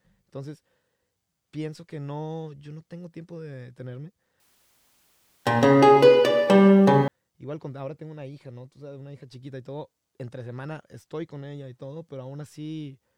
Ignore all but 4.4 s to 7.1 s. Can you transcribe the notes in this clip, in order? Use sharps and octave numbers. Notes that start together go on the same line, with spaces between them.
A#2
C#3
G#4
B4
D5
G3
C#3